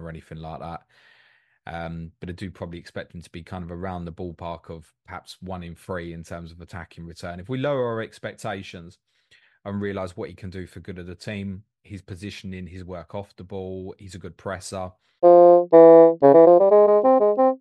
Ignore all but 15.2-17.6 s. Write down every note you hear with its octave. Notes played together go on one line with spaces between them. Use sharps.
F3
E3
C#3
E3
F3
G3
G#3
G#3
C4
G#3
C4